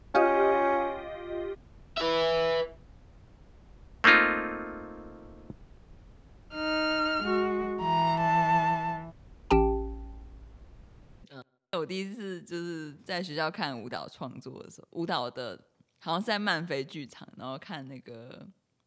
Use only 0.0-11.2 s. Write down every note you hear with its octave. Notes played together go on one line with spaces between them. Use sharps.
C#4 F4 G4 D#5
B4 E5
A3 A#3 C4 D#4 F4
D#4 F6
G#3 F#4
E3 A#5
A5
A1 C#4 G4 G5 A5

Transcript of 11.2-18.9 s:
嗯我第一次就是在学校看舞蹈创作的时候，舞蹈的好像是在漫飞剧场，然后看那个